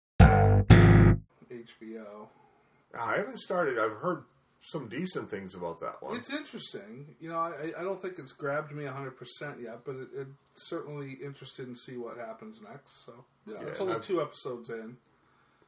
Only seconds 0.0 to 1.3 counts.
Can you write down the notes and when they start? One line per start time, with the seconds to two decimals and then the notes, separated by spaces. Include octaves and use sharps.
0.20 D1 G1
0.70 G#1 G#2 C3 F3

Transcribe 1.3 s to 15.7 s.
HBO. I haven't started. I've heard some decent things about that one. It's interesting. You know, I, I don't think it's grabbed me 100% yet, but it, it's certainly interested in see what happens next. So, yeah, Yeah, it's only I've- two episodes in.